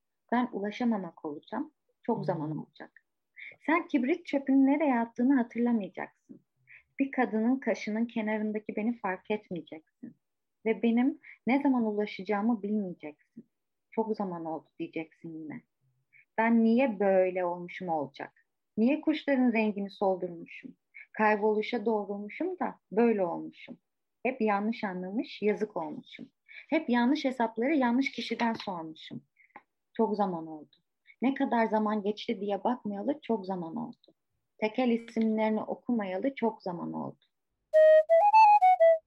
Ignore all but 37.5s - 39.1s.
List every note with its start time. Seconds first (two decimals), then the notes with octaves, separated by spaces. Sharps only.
37.74 D#5
38.10 E5
38.21 G#5
38.33 A5
38.44 G#5
38.62 F#5
38.80 E5